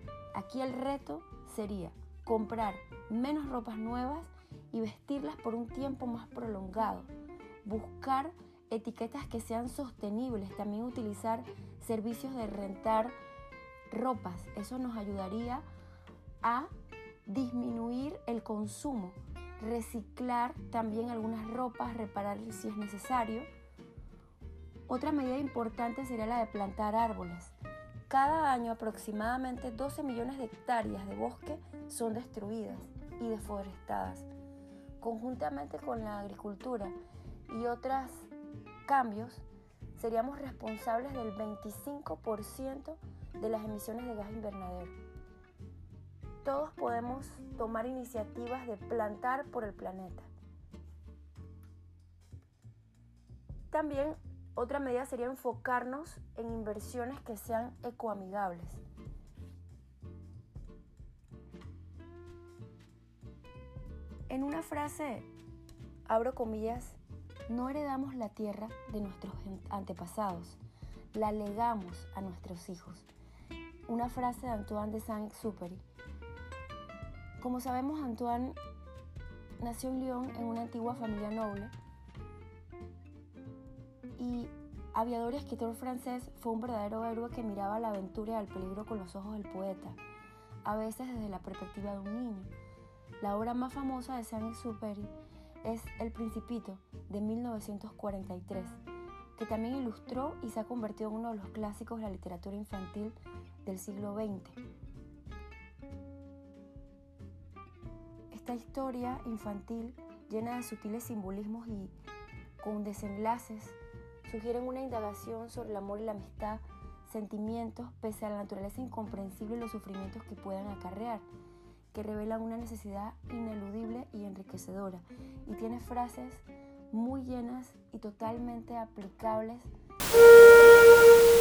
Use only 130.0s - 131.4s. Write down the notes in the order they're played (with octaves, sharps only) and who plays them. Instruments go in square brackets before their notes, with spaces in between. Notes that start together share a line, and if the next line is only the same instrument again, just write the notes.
[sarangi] A#4